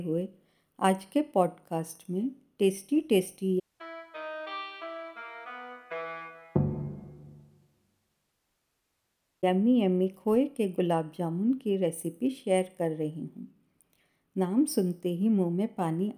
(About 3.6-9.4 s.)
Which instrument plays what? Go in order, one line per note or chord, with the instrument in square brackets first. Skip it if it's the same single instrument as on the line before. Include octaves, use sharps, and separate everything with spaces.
[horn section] E4
D#4
G4
E4
A#3
B3
E3
[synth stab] G1 D2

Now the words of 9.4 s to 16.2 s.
यम्मी यम्मी खोए के गुलाब जामुन की रेसिपी शेयर कर रही हूँ। नाम सुनते ही मुँह में पानी